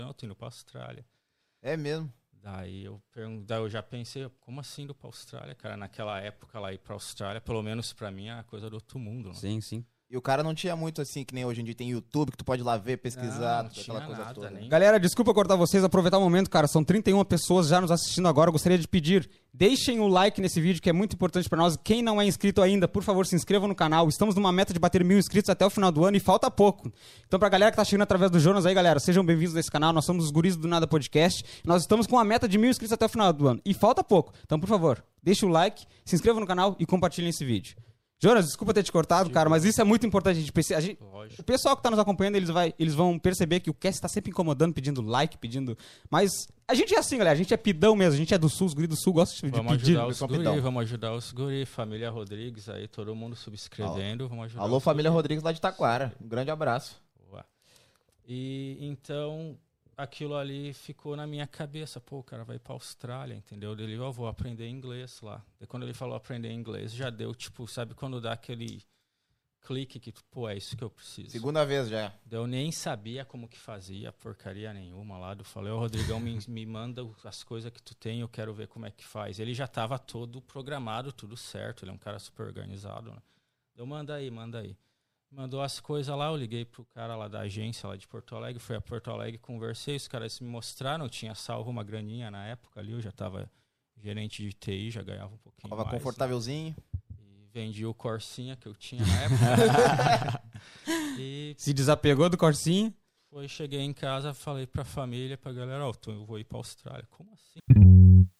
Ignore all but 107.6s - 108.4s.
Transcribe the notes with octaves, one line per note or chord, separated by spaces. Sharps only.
C3
G#2
F#2